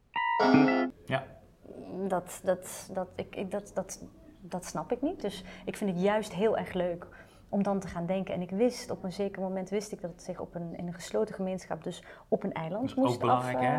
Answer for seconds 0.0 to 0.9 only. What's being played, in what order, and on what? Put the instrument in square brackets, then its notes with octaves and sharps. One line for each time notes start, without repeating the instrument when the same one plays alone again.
[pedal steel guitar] A#5 B5
[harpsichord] G#2 C3
[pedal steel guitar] D3 C4 D#4
F4 E5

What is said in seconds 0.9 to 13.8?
ja. Dat, dat, dat, ik, ik- dat, dat, dat snap ik niet. Dus ik vind het juist heel erg leuk om dan te gaan denken. En ik wist, op een zeker moment wist ik dat het zich op een, in een gesloten gemeenschap, dus op een eiland is moest ook belangrijk, af, hè?